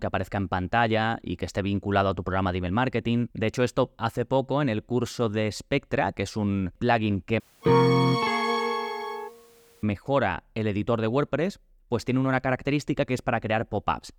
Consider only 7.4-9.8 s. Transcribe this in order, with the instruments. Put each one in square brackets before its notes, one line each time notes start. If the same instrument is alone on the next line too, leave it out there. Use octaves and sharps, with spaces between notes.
[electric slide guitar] C3 F3 [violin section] A#3 C#6 [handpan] A#4
[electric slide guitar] G#4 A4